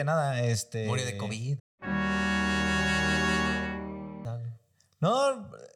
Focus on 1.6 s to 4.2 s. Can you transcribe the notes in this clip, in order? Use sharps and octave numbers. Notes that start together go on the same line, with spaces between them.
D#2 G3 C#4 F#4 C#5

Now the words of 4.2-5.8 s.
algo. No,